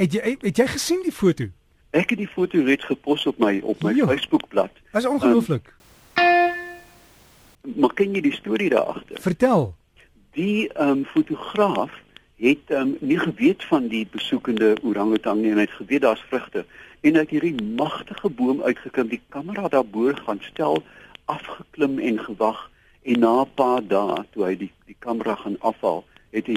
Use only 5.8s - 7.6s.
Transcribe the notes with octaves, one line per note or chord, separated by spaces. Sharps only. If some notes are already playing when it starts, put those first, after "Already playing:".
F4